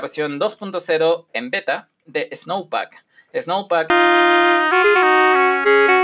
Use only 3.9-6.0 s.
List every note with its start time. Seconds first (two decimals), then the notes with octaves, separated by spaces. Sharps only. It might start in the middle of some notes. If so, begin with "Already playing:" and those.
Already playing: D#4 F4
4.72 F4 F#4
4.84 G#4
4.95 F#4
5.03 D#4
5.35 C#4
5.65 C#4 G#4
5.88 F#4